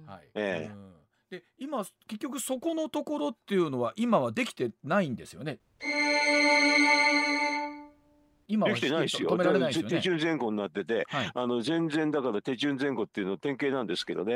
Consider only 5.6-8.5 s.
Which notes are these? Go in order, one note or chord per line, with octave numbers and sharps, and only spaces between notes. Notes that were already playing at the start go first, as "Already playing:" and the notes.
D4 C7 C#7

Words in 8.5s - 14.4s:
今はできてないですよ。止められないですよね。手順前後になってて、はい、あの全然だから手順前後っていうの典型なんですけどね。